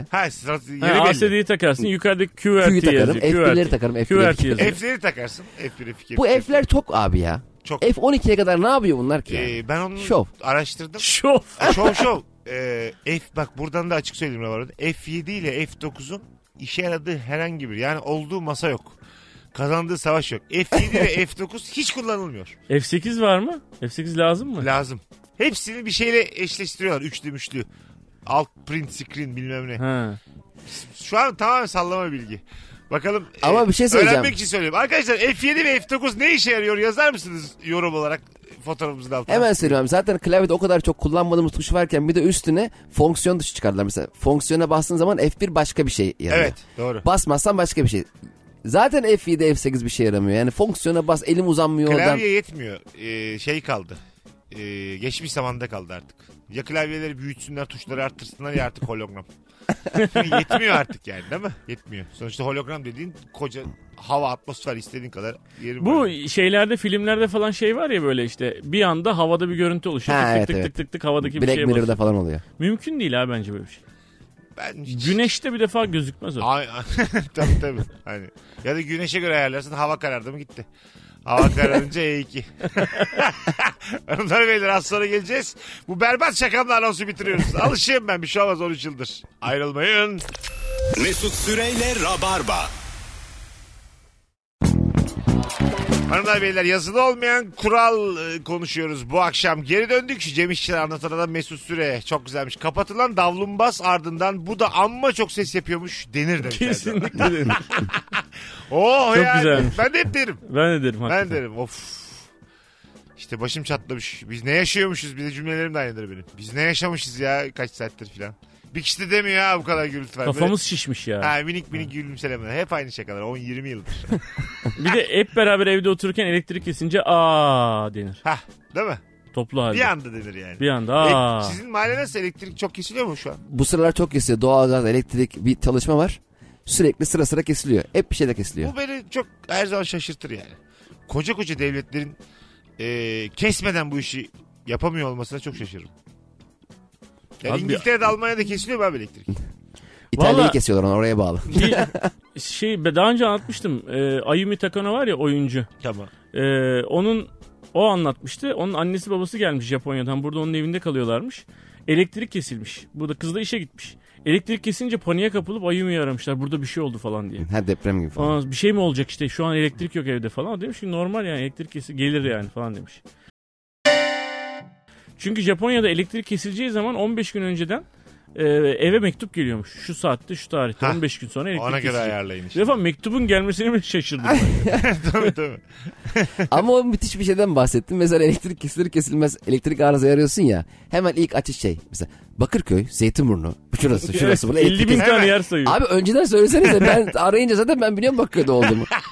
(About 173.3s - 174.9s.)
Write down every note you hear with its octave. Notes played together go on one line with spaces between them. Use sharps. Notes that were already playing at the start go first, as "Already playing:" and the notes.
C4 D4 D5 F#5 A#5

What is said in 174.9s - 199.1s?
Çünkü Japonya'da elektrik kesileceği zaman 15 gün önceden e, eve mektup geliyormuş. Şu saatte şu tarihte Hah. 15 gün sonra elektrik Ona göre kesilecek. ayarlayın işte. defa mektubun gelmesini mi şaşırdım. tabii tabii. Ama o müthiş bir şeyden bahsettim. Mesela elektrik kesilir kesilmez elektrik arızası arıyorsun ya. Hemen ilk açış şey. Mesela Bakırköy, Zeytinburnu. Şurası, şurası. burada 50 elektrik bin tane yer sayıyor. Abi önceden söylesenize ben arayınca zaten ben biliyorum Bakırköy'de olduğumu.